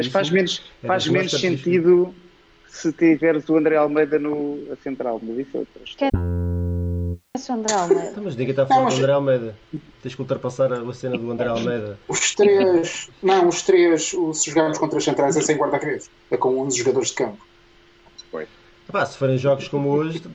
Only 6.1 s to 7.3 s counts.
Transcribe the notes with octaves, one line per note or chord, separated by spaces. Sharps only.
F2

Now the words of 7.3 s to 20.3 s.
Esquece o André Almeida. Então, mas ninguém está a falar Não, mas- do André Almeida. Tens que ultrapassar a, a cena do André Almeida. os três não, os três se jogarmos com três centrais é sem guarda-redes é com 11 jogadores de campo Epá, se forem jogos como hoje,